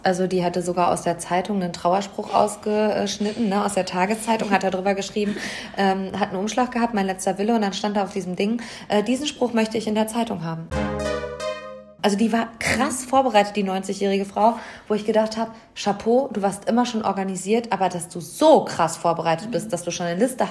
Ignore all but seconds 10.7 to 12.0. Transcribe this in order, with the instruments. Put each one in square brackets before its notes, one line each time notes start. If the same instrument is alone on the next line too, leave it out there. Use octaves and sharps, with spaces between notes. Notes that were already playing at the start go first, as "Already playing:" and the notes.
[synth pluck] D2 D3 G#3 C5
D#5
B4 D5
C5 D#5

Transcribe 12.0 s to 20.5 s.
Also die war krass vorbereitet, die 90-jährige Frau, wo ich gedacht habe, Chapeau, du warst immer schon organisiert, aber dass du so krass vorbereitet bist, dass du schon eine Liste